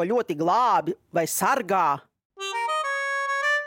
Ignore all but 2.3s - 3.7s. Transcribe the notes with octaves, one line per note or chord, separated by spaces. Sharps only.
G4
A#4
D#5
C#5
C#5
D5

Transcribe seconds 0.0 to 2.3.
ļoti glābi vai sargā?